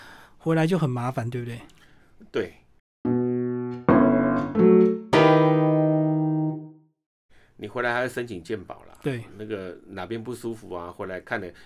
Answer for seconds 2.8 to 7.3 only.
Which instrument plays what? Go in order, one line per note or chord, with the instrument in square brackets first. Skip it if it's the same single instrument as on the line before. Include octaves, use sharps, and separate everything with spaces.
[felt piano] B2
G1 C#4 E4
F#3 A3
[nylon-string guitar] D#3 D#4 E4 G4 B4 D#5